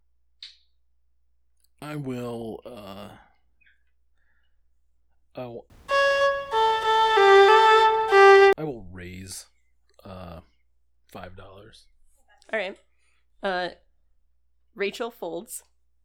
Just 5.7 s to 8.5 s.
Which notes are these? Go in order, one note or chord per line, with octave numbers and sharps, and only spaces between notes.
C#5
A4
A4
G4
A4
G4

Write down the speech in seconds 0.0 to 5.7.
I will. Uh. I will.